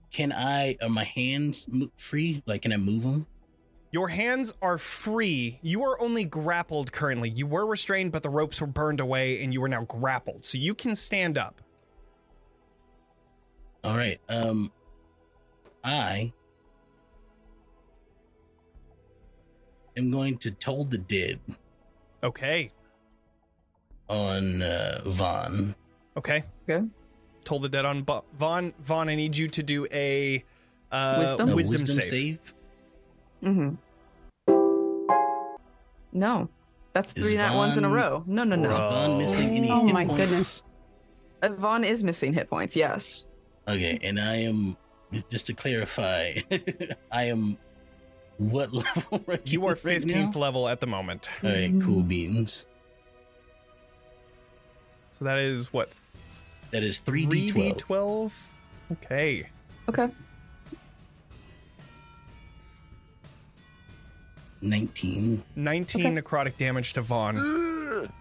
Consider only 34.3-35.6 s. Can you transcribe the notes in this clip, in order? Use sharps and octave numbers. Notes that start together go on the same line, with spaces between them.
E4 G4 C5
G#4 C#5 F5 G#5 C6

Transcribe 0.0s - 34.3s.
can I? Are my hands free? Like, can I move them? Your hands are free. You are only grappled currently. You were restrained, but the ropes were burned away, and you are now grappled. So you can stand up. All right. Um, I am going to toll the dead Okay. on uh, Von. Okay. Okay. Toll the dead on Bo- Von. Von, I need you to do a uh, Wisdom? A wisdom, save. Mm-hmm.